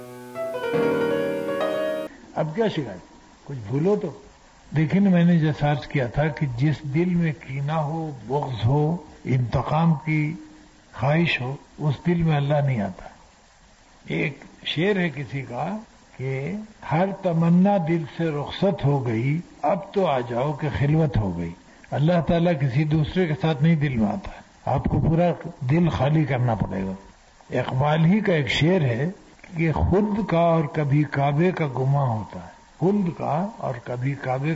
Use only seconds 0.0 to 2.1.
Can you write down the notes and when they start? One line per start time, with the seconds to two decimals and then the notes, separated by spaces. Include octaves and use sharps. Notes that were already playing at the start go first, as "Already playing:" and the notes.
Already playing: B2
0.35 E5
0.54 B4
0.63 A#4
0.73 G2 D#3 A#3 C#4 B4
0.83 A#4
0.92 B4
1.01 A#4
1.11 C#5
1.48 C#5
1.61 D#5
1.74 C#5